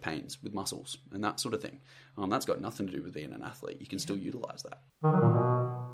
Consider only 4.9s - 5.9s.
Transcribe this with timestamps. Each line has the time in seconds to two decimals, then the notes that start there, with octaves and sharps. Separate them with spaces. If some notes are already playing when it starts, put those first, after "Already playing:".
5.03 D#3
5.12 F#3
5.21 A#2
5.30 B2